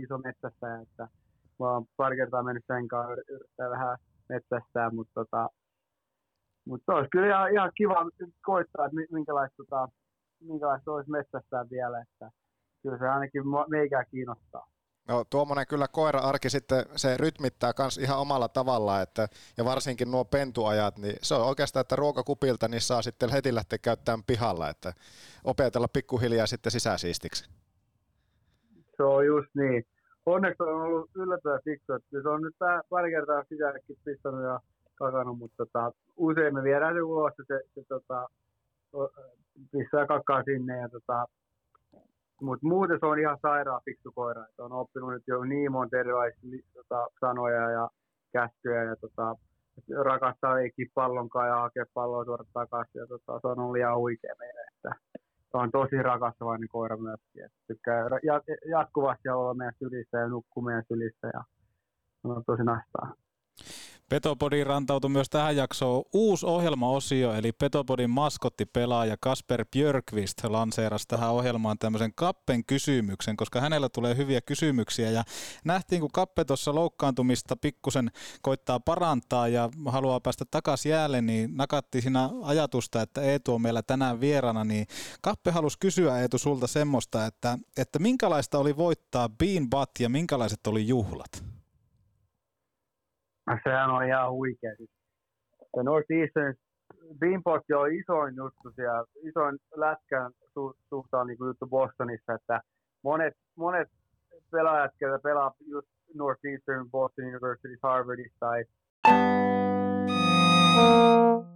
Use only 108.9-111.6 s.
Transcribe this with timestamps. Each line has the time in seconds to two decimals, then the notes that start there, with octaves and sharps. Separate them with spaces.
109.05 G2 B3 A5
110.13 F3 D#6
110.76 A#3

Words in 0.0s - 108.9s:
iso metsästäjä, että mä oon pari kertaa mennyt sen kanssa yr- yrittää vähän metsästää, mutta tota, mutta se olisi kyllä ihan, ihan kiva koittaa, että mi- minkälaista, tota, minkälaista olisi metsästää vielä, että kyllä se ainakin meikää kiinnostaa. No tuommoinen kyllä koira-arki sitten, se rytmittää myös ihan omalla tavalla, että, ja varsinkin nuo pentuajat, niin se on oikeastaan, että ruokakupilta niin saa sitten heti lähteä käyttämään pihalla, että opetella pikkuhiljaa sitten sisäsiistiksi. Se on just niin. Onneksi on ollut yllättävän fiksu, että se on nyt pari kertaa sisällekin pistänyt ja kakannut, mutta tota, usein me viedään se ulos ja se, se tota, pistää kakkaa sinne. Ja tota, mutta muuten se on ihan sairaan fiksu koira. että on oppinut nyt jo niin monta erilaisia tota, sanoja ja käskyjä ja tota, rakastaa leikkiä pallon kanssa ja hakea palloa tuoda takaisin. Ja tota, se on ollut ihan huikea meille, että se on tosi rakastavainen koira myöskin. Että tykkää jatkuvasti olla meidän sylissä ja nukkuu meidän sylissä ja on tosi nastaa. Petopodin rantautui myös tähän jaksoon uusi ohjelmaosio, eli Petopodin maskottipelaaja Kasper Björkvist lanseerasi tähän ohjelmaan tämmöisen Kappen kysymyksen, koska hänellä tulee hyviä kysymyksiä ja nähtiin, kun Kappe tuossa loukkaantumista pikkusen koittaa parantaa ja haluaa päästä takaisin jäälle, niin nakatti siinä ajatusta, että Eetu on meillä tänään vierana, niin Kappe halusi kysyä Eetu sulta semmoista, että, että minkälaista oli voittaa Bean Bat ja minkälaiset oli juhlat? Sehän on ihan huikea. Se Northeastern Beanpotti on isoin juttu siellä, isoin lätkän su, suhtaan niin juttu Bostonissa, että monet, monet pelaajat, jotka pelaa just Northeastern, Boston University, Harvardissa tai